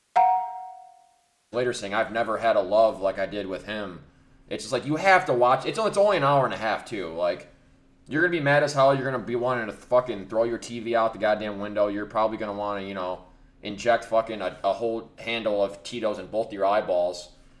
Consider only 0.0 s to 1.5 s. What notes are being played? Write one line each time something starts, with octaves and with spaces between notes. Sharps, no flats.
F5 F#5 A#5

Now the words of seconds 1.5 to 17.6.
later saying I've never had a love like I did with him. It's just like you have to watch. It's it's only an hour and a half too. Like you're gonna be mad as hell. You're gonna be wanting to fucking throw your TV out the goddamn window. You're probably gonna want to you know inject fucking a, a whole handle of Tito's in both your eyeballs.